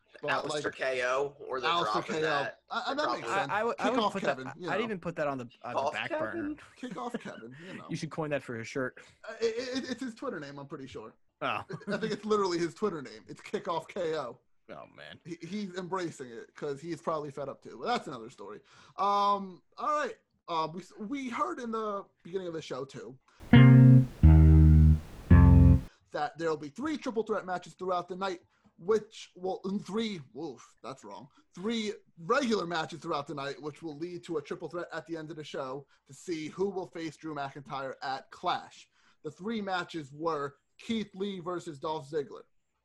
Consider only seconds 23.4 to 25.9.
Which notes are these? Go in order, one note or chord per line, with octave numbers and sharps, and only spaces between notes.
C3 A#3
D#2
C2 F2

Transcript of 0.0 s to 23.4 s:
but Aleister like, KO or the Aleister KO. That. I, that makes sense. I, I, would, Kick I would off put Kevin. That, you know. I'd even put that on the, on the back Kevin? burner. Kick off Kevin. You know. You should coin that for his shirt. Uh, it, it, it's his Twitter name. I'm pretty sure. Oh. I think it's literally his Twitter name. It's Kick Off KO. Oh man, he, he's embracing it because he's probably fed up too. But that's another story. Um, all right. Uh, we we heard in the beginning of the show too